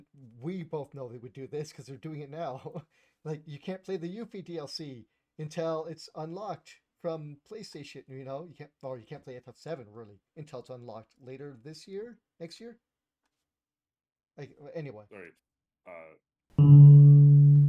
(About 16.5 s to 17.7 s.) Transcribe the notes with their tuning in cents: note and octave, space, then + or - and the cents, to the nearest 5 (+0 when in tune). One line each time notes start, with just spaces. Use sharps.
D3 -35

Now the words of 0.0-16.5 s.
we both know they would do this because they're doing it now. like you can't play the Yuffie DLC until it's unlocked from PlayStation. You know, you can't or you can't play FF7 really until it's unlocked later this year, next year. Like anyway, Sorry. Uh,